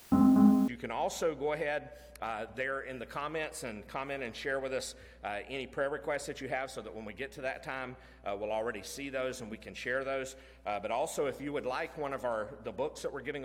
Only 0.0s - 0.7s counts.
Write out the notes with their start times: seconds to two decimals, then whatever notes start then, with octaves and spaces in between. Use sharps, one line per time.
0.12 G#3 C4
0.36 G#3 C4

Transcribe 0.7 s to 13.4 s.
You can also go ahead uh, there in the comments and comment and share with us uh, any prayer requests that you have so that when we get to that time, uh, we'll already see those and we can share those. Uh, but also, if you would like one of our the books that we're giving